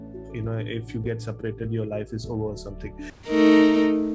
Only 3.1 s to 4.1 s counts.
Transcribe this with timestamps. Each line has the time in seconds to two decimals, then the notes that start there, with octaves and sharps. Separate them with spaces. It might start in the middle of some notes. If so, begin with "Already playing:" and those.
3.28 A3 D#4 A#4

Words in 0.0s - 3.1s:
you know if you get separated, your life is over or something.